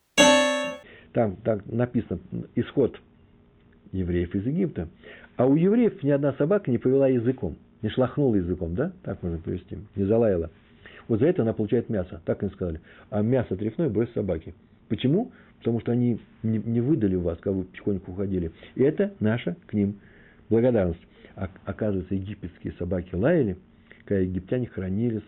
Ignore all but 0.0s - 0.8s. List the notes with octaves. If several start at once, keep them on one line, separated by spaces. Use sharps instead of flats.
C4 D4 C#5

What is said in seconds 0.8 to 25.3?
Там, там написано исход евреев из Египта. А у евреев ни одна собака не повела языком, не шлахнула языком, да? Так можно привести, не залаяла. Вот за это она получает мясо, так им сказали. А мясо трефное брось собаки. Почему? Потому что они не, не выдали вас, когда вы потихоньку уходили. И это наша к ним благодарность. Оказывается, египетские собаки лаяли, когда египтяне хранили